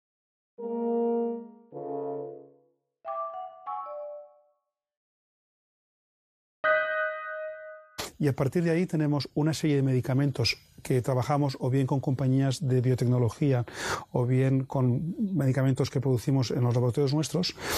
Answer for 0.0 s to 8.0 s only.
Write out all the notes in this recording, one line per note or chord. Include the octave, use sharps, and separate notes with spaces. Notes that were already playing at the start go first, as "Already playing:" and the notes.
G#3 A#3 A#4
C#3 D#4 F4 A4 B4
E5 G5 D6
F#5
F#5 G#5 C#6 E6
D5
D#5 D#6 F#6 G6 B6